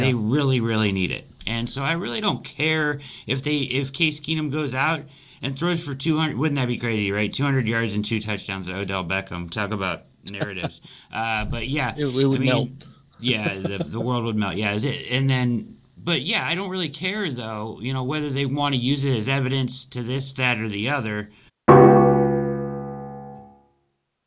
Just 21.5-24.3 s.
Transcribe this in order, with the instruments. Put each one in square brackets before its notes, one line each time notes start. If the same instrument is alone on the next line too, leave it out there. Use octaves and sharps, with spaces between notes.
[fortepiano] C#2 B3 F#4 G4 C#6 D6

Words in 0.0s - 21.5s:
They really, really need it. And so I really don't care if they if Case Keenum goes out and throws for 200. Wouldn't that be crazy, right? 200 yards and two touchdowns to Odell Beckham. Talk about narratives. uh, but yeah, it, it would I mean, melt. yeah, the, the world would melt. Yeah, and then but yeah, I don't really care though, you know, whether they want to use it as evidence to this, that, or the other.